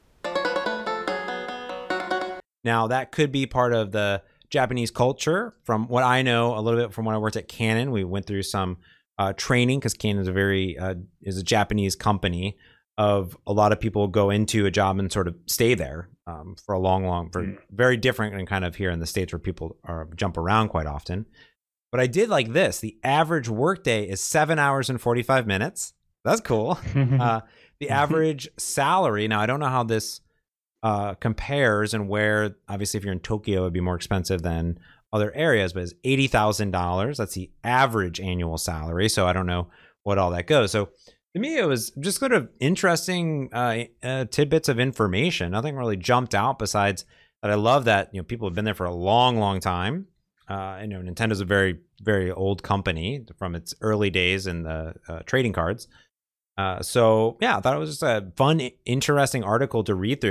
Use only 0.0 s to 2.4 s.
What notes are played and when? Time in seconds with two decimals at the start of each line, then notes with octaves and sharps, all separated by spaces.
0.24 F3 D5
0.35 C#5
0.45 F3 B4
0.56 C#5
0.66 A3 B4
0.86 F3 A4
1.08 F#3 G#4
1.28 B3
1.48 B3
1.69 F#3
1.90 F#3 F#4
2.00 F4
2.11 F#3 F#4
2.21 F#4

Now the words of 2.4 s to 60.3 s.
Now, that could be part of the Japanese culture. From what I know a little bit from when I worked at Canon, we went through some uh, training because Canon is a very uh, is a Japanese company of a lot of people go into a job and sort of stay there um, for a long, long, for mm. very different and kind of here in the states where people are jump around quite often. But I did like this: the average workday is seven hours and forty five minutes. That's cool. uh, the average salary. Now I don't know how this uh, compares and where. Obviously, if you're in Tokyo, it'd be more expensive than other areas, but it's eighty thousand dollars. That's the average annual salary. So I don't know what all that goes. So to me, it was just sort of interesting uh, uh, tidbits of information. Nothing really jumped out besides that. I love that you know people have been there for a long, long time. Uh, you know, Nintendo's a very, very old company from its early days in the uh, trading cards. Uh, so yeah, I thought it was just a fun, interesting article to read through